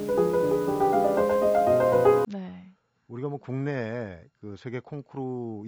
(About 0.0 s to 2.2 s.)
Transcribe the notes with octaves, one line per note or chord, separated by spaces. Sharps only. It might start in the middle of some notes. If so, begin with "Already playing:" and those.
Already playing: D3 G#3
B4
F3 G#4
B4
D3
G#4
D3 G4
G4
G#3 F5
D5
G#3 C5
C5
G#3 D#5
F5
B2 D#5
C5
B2 B4
G#4